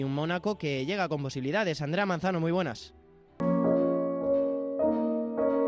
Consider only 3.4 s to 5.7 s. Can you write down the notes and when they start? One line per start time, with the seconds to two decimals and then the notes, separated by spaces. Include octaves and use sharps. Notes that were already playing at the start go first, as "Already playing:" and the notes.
Already playing: F3 A#3 C#4 A#4
3.64 C#4 F4 G#4 D#5
4.21 C#4 A#4 C#5
4.79 A#3 D#4 A#4 D#5
5.37 C#4 A#4 D#5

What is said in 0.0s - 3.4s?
un Mónaco que llega con posibilidades. Andrea Manzano, muy buenas.